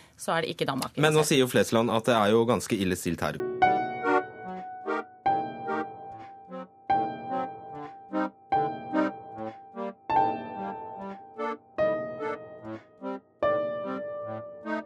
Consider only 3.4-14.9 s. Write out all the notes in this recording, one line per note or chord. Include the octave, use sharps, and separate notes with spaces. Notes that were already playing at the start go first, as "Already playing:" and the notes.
Already playing: F#4
G3 F#5
D4 F#4 A#4
F#3
A3 D#4 G4 A#4
F#3 G5
A3 D#4 G4 A#4
A2
F#3 C4
A2 G5
F#3 C4
D3
G3 C4 D#4
D3 G5
G3 C4 D#4
A2
G3 A#3
A5
A2 G5
G3 A#3
G3
A#3 D4 A4
G3 D#5
A#3 D4 A4
A2
G3 C4
A2 D5
G3 C4
A2
A3 D#4